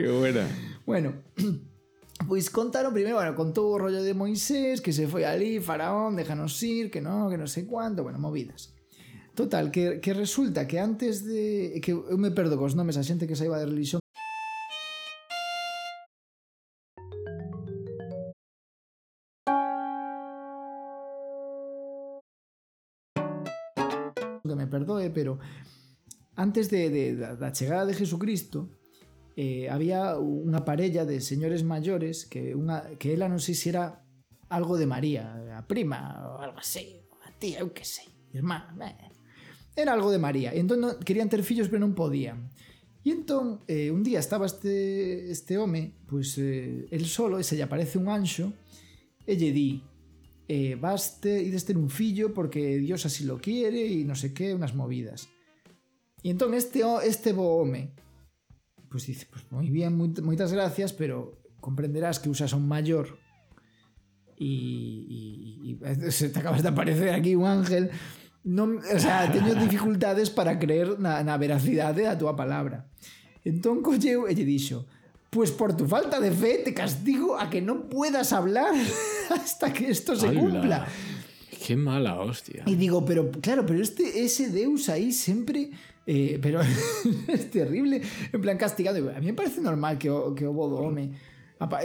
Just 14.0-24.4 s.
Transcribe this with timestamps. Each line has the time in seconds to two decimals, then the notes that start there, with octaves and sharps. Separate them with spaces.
14.15 A5
14.70 D#5
15.30 F5
16.98 F#2
17.12 G#4
17.27 E3
17.39 F#3
17.53 A2
17.67 G4
17.87 A#4
18.00 F3
18.11 C#5
19.47 C#4 G5
23.16 D#3 F#3 D4
23.46 E5
23.77 E2 A#3 C#4 G#4 G#5 A#5
23.91 D3 A#3 C#4 A4
24.17 A3 B4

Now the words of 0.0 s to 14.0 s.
Qué buena. Bueno, pois contaron primeiro, bueno, contou o rollo de Moisés, que se foi ali, faraón, déjanos ir, que no, que non sei cuánto, bueno, movidas. Total, que, que resulta que antes de... Que eu me perdo cos nomes a xente que saiba de religión